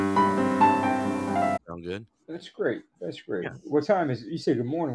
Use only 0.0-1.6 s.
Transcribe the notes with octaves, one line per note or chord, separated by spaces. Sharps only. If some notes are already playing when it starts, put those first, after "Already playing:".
Already playing: G2
G2 B5
C4
G2 A5
C4 G5
G2
G2 G5
F5
E5